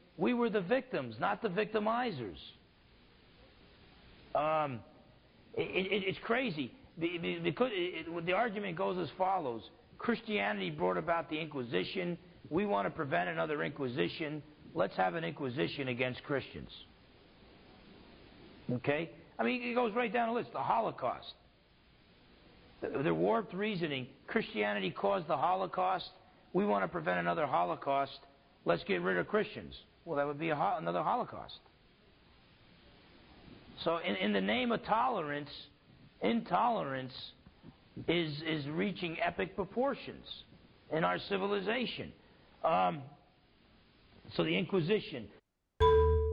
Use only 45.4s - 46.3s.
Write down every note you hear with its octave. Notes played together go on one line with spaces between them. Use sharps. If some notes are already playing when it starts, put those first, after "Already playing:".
D#2 A4 B5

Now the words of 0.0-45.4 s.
we were the victims, not the victimizers. Um, it, it, it's crazy. Because it, the argument goes as follows Christianity brought about the Inquisition. We want to prevent another Inquisition. Let's have an Inquisition against Christians. Okay? I mean, it goes right down the list. The Holocaust. Their warped reasoning. Christianity caused the Holocaust. We want to prevent another Holocaust. Let's get rid of Christians. Well, that would be ho- another Holocaust. So, in, in the name of tolerance, intolerance is, is reaching epic proportions in our civilization. Um, so, the Inquisition.